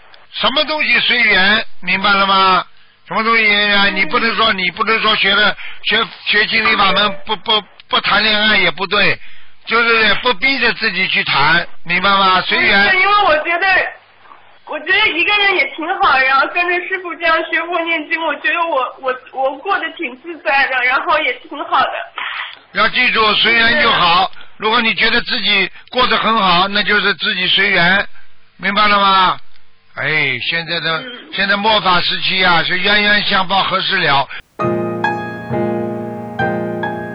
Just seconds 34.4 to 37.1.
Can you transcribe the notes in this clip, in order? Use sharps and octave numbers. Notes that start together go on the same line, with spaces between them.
A#2 F3 G#3 D#5 D#6
G#5 G#6
A#2 F3 G#3
A#2 F3 G#3 G5 G6
G#5 G#6